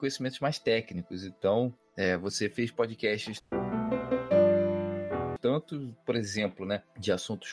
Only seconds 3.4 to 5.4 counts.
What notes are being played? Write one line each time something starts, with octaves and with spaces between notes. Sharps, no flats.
C2 B2 G3 G4
A3 A4
C4 C5
C4 C5
G2 F3 D4 D5
E2 B2